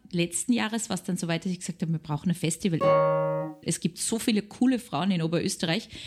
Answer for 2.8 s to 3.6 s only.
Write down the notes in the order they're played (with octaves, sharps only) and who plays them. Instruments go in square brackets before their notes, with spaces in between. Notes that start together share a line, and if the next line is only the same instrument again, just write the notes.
[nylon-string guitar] D#3 C#5